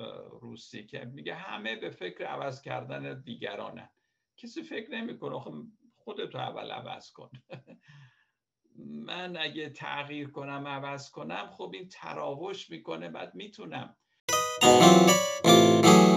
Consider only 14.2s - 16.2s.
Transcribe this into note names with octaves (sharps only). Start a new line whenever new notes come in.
B4 D#5
G#2 B2 B3 A#5
E3 F#3 C4 F4 G4
C#5 D5 B5
A1 C3 F4 D6
E3 F#3 A3 G4 G#4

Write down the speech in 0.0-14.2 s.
روسی که میگه همه به فکر عوض کردن دیگرانن. کسی فکر نمی‌کنه خب خودت رو اول عوض کن. من اگه تغییر کنم عوض کنم خب این تراوش می‌کنه بعد می‌تونم